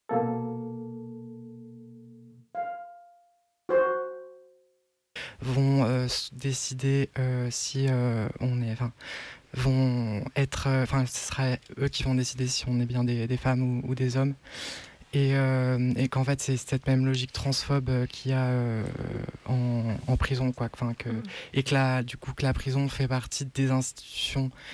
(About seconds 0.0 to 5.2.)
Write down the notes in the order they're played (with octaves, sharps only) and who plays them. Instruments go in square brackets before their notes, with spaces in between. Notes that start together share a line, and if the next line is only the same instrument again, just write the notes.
[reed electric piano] B2 A#3 A4
[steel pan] F5
F#4 C5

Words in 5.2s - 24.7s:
vont euh, décider euh, si euh, on est, enfin, vont être, euh, enfin, ce sera eux qui vont décider si on est bien des, des femmes ou, ou des hommes. Et, euh, et qu'en fait, c'est cette même logique transphobe euh, qu'il y a euh, en, en prison, quoi. Enfin, que, Et que la, du coup, que la prison fait partie des institutions